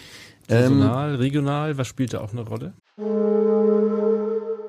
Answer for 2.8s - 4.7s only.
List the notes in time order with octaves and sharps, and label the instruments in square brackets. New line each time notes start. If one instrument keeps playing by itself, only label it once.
[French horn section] G#3 [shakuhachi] A4